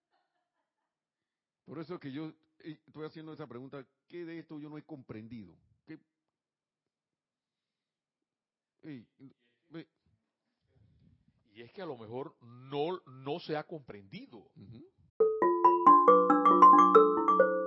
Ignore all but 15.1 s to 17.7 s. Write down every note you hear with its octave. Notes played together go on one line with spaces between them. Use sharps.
A4
F4
F4 B5
D4 C6
B4 D6
D4 E6
D6
F4
C6
D4
D6
A4 E6
E4
D6
C5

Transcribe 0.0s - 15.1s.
Por eso es que yo eh, estoy haciendo esa pregunta, ¿qué de esto yo no he comprendido? ¿Qué? y es que a lo mejor no, no se ha comprendido.